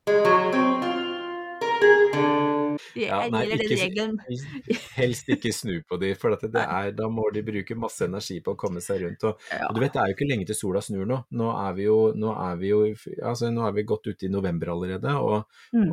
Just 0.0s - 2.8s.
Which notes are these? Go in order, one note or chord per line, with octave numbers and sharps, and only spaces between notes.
G#3
F#3
C4
F4
A#4
G#4
D3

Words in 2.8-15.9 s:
Ja, nei, ikke- regelen? Helst ikke snu på de, for at det er, da må de bruke masse energi på å komme seg rundt. Og, Ja. og du vet, det er jo ikke lenge til sola snur nå. Nå er vi jo, nå er vi jo altså, nå er vi godt ute i november allerede, og, Mm.